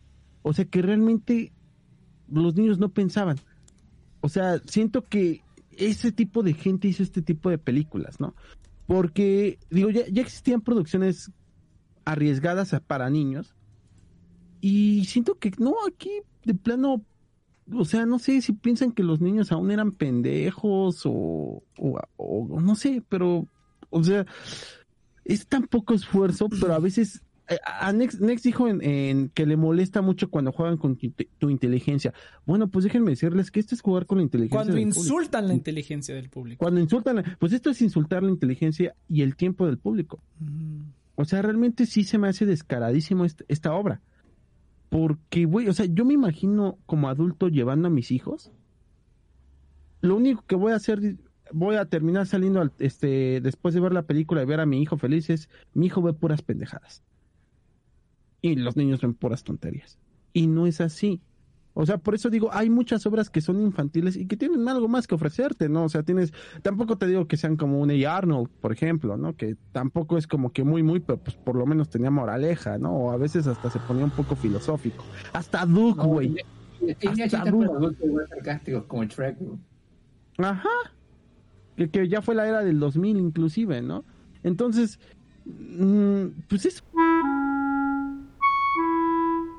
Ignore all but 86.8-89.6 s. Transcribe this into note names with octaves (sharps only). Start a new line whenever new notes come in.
E4
C#4
C#6
E4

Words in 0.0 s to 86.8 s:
O sea, que realmente los niños no pensaban. O sea, siento que ese tipo de gente hizo este tipo de películas, ¿no? Porque, digo, ya, ya existían producciones arriesgadas para niños. Y siento que no, aquí de plano, o sea, no sé si piensan que los niños aún eran pendejos o, o, o no sé, pero, o sea, es tan poco esfuerzo, pero a veces, eh, a Nex, Nex dijo en, en que le molesta mucho cuando juegan con tu, tu inteligencia. Bueno, pues déjenme decirles que esto es jugar con la inteligencia. Cuando del público. insultan la inteligencia del público. Cuando insultan, pues esto es insultar la inteligencia y el tiempo del público. O sea, realmente sí se me hace descaradísimo est- esta obra. Porque, güey, o sea, yo me imagino como adulto llevando a mis hijos. Lo único que voy a hacer voy a terminar saliendo al- este después de ver la película y ver a mi hijo felices, mi hijo ve puras pendejadas. Y los niños ven puras tonterías. Y no es así. O sea, por eso digo, hay muchas obras que son infantiles y que tienen algo más que ofrecerte, ¿no? O sea, tienes, tampoco te digo que sean como un A. Arnold, por ejemplo, ¿no? Que tampoco es como que muy, muy, pero pues por lo menos tenía moraleja, ¿no? O a veces hasta se ponía un poco filosófico. Hasta Duke, No, güey. y Tenía Hasta chistes sarcásticos como Shrek. güey. Ajá. Que, que ya fue la era del 2000 inclusive, ¿no? Entonces, mm, pues es